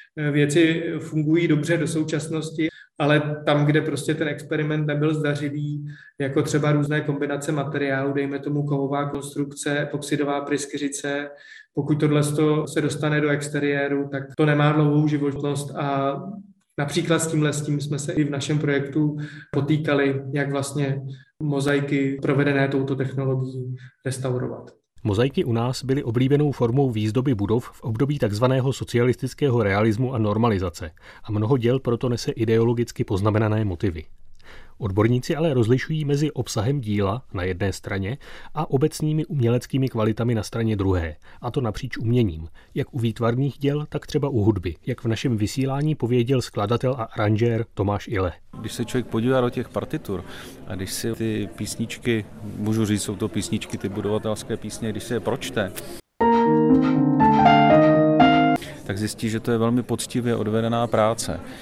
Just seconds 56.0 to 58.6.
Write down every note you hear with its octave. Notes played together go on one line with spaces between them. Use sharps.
A#3 A#5
D#3
C4
D3
A3 A5
G5
D3 F5
D#3 D#5
D#3
C4 F5